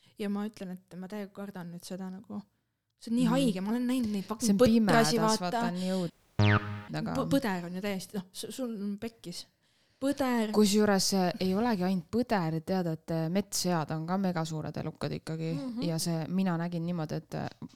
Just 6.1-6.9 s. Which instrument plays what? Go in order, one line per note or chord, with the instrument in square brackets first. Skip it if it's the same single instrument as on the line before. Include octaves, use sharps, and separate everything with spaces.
[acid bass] G#2